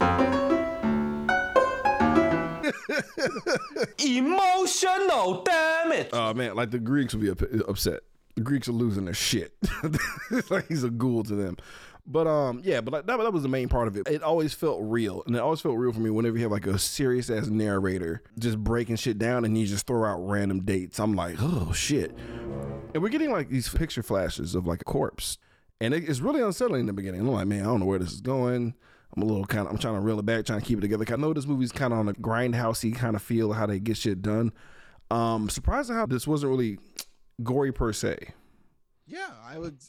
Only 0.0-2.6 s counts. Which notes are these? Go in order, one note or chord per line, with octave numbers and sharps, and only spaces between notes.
F2
C4
C#5
E4
D2
F#5
C5
G#5
D#2
E4
E3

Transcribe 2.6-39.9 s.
Emotional damage. Oh man, like the Greeks would be up- upset. The Greeks are losing their shit. like he's a ghoul to them. But um, yeah, but like, that, that was the main part of it. It always felt real, and it always felt real for me whenever you have like a serious ass narrator just breaking shit down, and you just throw out random dates. I'm like, oh shit. And we're getting like these picture flashes of like a corpse, and it, it's really unsettling in the beginning. I'm like, man, I don't know where this is going. I'm a little kind of, I'm trying to reel it back, trying to keep it together. I know this movie's kind of on a grindhousey kind of feel how they get shit done. Um, surprised how this wasn't really gory per se. yeah, I would.